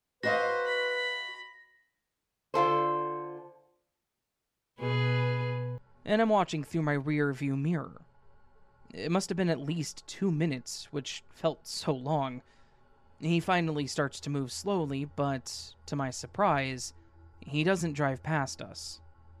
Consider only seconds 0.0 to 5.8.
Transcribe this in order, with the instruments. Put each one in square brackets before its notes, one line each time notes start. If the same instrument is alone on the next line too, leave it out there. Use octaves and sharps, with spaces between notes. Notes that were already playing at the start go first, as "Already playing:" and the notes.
[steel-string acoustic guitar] F#4 D#5 F5 [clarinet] B4 [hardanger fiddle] C5 [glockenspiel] A#6
[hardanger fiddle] B5
[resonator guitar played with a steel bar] D3 F4 A4 C5
[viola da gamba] B2 G#4 B4